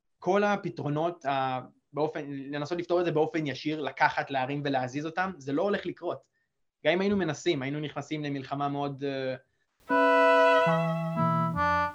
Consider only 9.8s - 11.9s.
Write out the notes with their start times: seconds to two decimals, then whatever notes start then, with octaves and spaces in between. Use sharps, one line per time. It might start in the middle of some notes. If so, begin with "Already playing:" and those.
9.90 C#4 B4 E5
10.66 E3 G#5 C#6
11.17 B2 E3 A#3 E4
11.56 F2 D4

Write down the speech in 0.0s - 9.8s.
כל הפתרונות באופן, לנסות לפתור את זה באופן ישיר, לקחת, להרים ולהזיז אותם, זה לא הולך לקרות. גם אם היינו מנסים, היינו נכנסים למלחמה מאוד, אה,